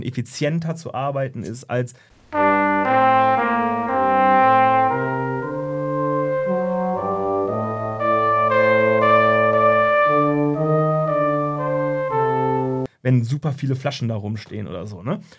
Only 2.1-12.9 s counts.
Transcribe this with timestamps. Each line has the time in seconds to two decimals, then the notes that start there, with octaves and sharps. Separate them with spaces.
2.34 G2 D4
2.85 A2 C4
3.37 A2 A#3
3.89 G2 C4
4.40 A2
4.90 C3 A#4
5.42 D3 C5
6.46 F#3
6.96 G2 D5
7.48 A2 D#5
7.99 A2 D5
8.50 C5
9.02 D5
9.53 D5
10.06 D3
10.56 D#3 D#5
11.08 D3 D5
11.59 C5
12.10 C3 A4